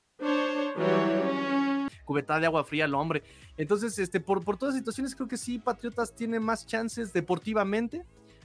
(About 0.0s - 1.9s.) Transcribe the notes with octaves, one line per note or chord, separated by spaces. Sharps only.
D4 C5 C#5
E3 F#3 G3 E4 G4 C#5
C#4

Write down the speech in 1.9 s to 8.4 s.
cubetada de agua fría al hombre. Entonces, este, por, por todas las situaciones, creo que sí, Patriotas tiene más chances deportivamente